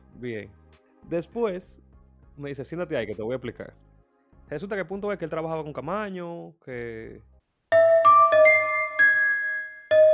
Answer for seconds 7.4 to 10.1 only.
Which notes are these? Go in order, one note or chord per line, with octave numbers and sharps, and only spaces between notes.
E5
D6
D#5
C7
G#6
D#5